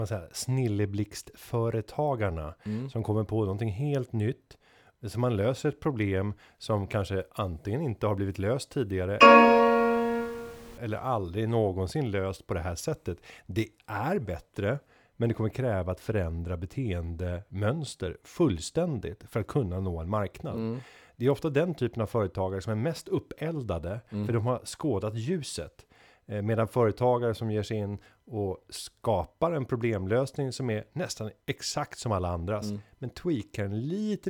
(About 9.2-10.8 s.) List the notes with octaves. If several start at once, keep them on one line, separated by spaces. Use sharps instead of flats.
A#3 A#4 C#5 C#6 D#7 F7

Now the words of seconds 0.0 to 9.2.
man säga, snilleblixtföretagarna Mm. som kommer på någonting helt nytt. Så man löser ett problem som kanske antingen inte har blivit löst tidigare